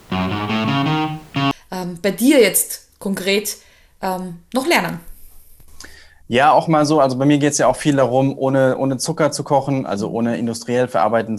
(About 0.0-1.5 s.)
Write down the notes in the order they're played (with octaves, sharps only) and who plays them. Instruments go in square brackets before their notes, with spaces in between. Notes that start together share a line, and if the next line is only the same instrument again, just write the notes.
[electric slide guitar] F#2
G#2
A2
C#3
D#3
C#3